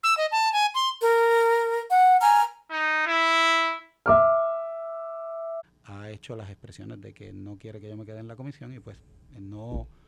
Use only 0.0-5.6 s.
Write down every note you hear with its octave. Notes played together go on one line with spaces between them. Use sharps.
E6
D#5
A5
G#5
C6
A#4
F#5
G#5 A#5 F6
D#4
E4
E5 D6 F6